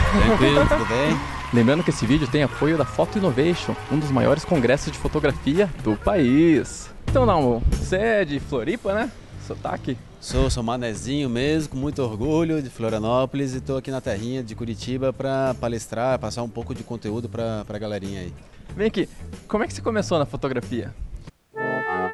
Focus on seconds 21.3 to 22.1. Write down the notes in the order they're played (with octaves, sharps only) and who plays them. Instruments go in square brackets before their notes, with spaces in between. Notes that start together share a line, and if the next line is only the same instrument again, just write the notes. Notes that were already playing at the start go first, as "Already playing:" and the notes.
[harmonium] A2 C3 D#3 [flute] A4
[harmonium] F#2 F#4 G#4